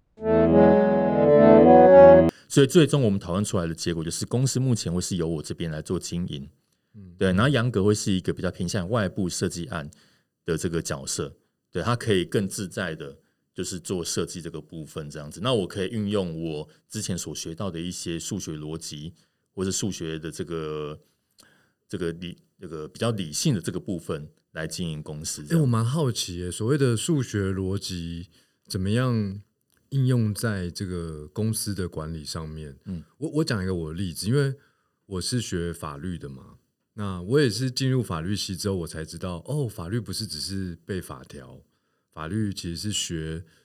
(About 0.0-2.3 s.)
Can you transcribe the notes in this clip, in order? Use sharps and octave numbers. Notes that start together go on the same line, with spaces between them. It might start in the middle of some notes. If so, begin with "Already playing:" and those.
E2 A3
F#3 G#3
E2
D3
E2 A3
F#3 B3
E2 C#4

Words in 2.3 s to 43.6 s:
所以，最终我们讨论出来的结果就是，公司目前会是由我这边来做经营，嗯，对。然后，杨格会是一个比较偏向外部设计案的这个角色，对他可以更自在的，就是做设计这个部分这样子。那我可以运用我之前所学到的一些数学逻辑，或者数学的这个这个理。这个比较理性的这个部分来经营公司，哎，我蛮好奇，所谓的数学逻辑怎么样应用在这个公司的管理上面？嗯，我我讲一个我的例子，因为我是学法律的嘛，那我也是进入法律系之后，我才知道，哦，法律不是只是背法条，法律其实是学，